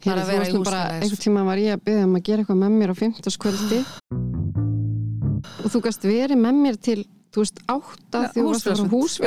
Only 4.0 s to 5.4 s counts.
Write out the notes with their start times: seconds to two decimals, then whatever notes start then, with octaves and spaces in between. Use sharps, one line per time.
4.11 B1 B2
4.34 G1 E2
4.55 A1 A2 D4
5.22 C#2 G#2 D3